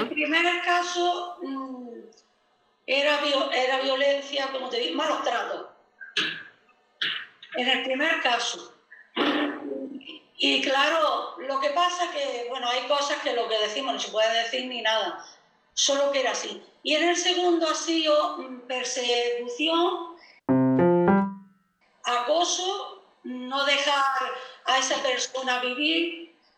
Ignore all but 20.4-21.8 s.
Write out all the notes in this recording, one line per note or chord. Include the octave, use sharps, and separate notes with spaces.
C3
F3
G3